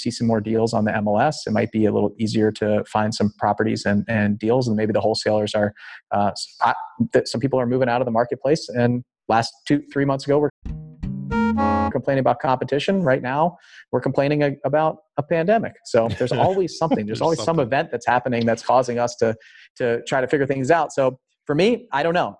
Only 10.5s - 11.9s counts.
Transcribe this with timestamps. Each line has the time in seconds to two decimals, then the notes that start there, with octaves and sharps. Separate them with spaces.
10.66 D#3 B3
11.03 C#3 G3
11.31 F2 A3 A#4
11.57 G#2 C#4